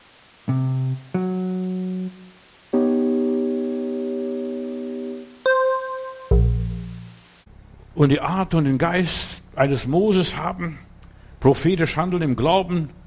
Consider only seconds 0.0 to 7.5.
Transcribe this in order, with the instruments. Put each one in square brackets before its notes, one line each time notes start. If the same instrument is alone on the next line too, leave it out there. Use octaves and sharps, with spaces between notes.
[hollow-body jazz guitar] C3
F#3
[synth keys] B3 D#4 G4 C#5
[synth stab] C5
A#1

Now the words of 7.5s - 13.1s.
und die Art und den Geist eines Moses haben. Prophetisch handeln im Glauben,